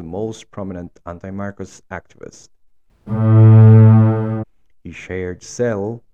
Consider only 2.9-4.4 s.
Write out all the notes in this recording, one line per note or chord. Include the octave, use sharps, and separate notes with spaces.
A2